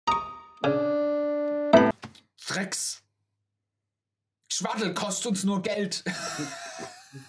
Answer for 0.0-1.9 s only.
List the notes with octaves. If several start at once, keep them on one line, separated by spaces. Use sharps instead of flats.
A#5 C#6 D#6
C#3 D4
A2 C3 B3 E5 B5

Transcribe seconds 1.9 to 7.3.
Drecks. Schwaddel kostet uns nur Geld.